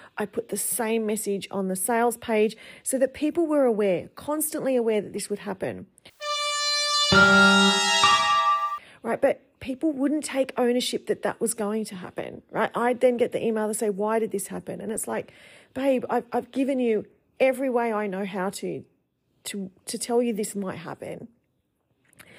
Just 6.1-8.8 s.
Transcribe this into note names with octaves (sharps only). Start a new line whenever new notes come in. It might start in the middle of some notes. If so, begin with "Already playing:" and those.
D5
G3 E5 G#5 A#5 F6
D6